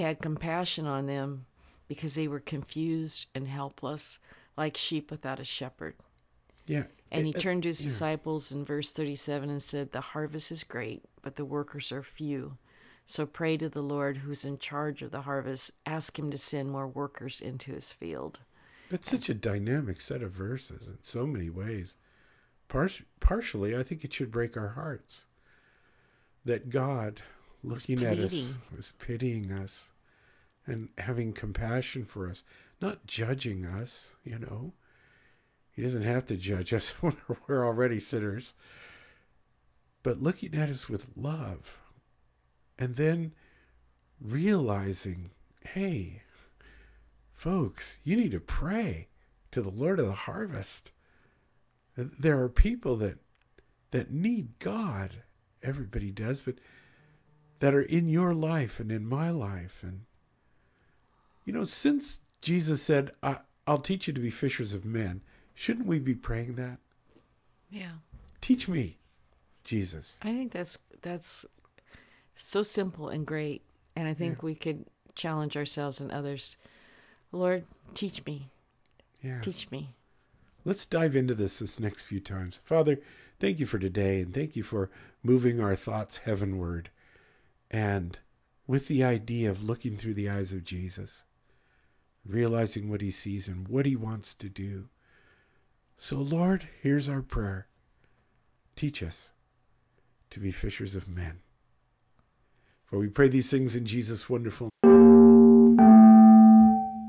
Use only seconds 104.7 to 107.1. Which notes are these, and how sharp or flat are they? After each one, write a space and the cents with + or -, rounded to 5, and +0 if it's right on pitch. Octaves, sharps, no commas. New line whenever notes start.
A#3 +0 G4 +0
A3 +0 G5 -25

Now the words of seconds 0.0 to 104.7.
had compassion on them because they were confused and helpless, like sheep without a shepherd. Yeah. And he turned to his disciples in verse 37 and said, The harvest is great, but the workers are few. So pray to the Lord who's in charge of the harvest. Ask him to send more workers into his field. It's such a dynamic set of verses in so many ways. Par- partially, I think it should break our hearts that God, looking at us, is pitying us and having compassion for us, not judging us, you know. He doesn't have to judge us when we're already sinners, but looking at us with love and then realizing, hey, folks, you need to pray to the Lord of the harvest. There are people that that need God. Everybody does, but that are in your life and in my life. And you know, since Jesus said, "I'll teach you to be fishers of men," shouldn't we be praying that? Yeah. Teach me, Jesus. I think that's that's so simple and great, and I think we could challenge ourselves and others. Lord, teach me, Yeah. teach me. Let's dive into this this next few times. Father, thank you for today and thank you for moving our thoughts heavenward and with the idea of looking through the eyes of Jesus, realizing what he sees and what he wants to do. So, Lord, here's our prayer. Teach us to be fishers of men. For we pray these things in Jesus' wonderful